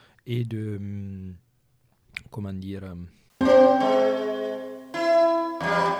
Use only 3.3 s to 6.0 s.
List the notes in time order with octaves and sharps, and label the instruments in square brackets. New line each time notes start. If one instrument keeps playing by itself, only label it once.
[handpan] C4 [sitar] C#4 C5
[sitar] G#3
E4
E2 G3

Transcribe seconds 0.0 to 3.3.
et de, hum, comment dire, hum,